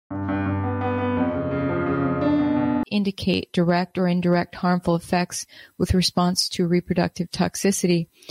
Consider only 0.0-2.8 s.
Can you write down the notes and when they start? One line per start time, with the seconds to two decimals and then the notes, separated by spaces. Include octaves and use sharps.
0.11 G2
0.28 G2
0.46 G2
0.64 B3
0.81 B3
0.98 B3
1.17 F2
1.33 C#3
1.51 C#3
1.69 F3
1.86 C#3
2.04 F2
2.21 D4
2.39 B2
2.56 B2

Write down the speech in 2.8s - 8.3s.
indicate direct or indirect harmful effects with response to reproductive toxicity.